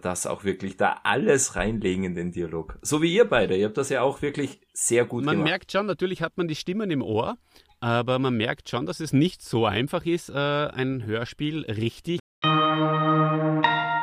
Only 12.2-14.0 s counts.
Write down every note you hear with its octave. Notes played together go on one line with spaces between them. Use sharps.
D#3 D#5
F5 A#5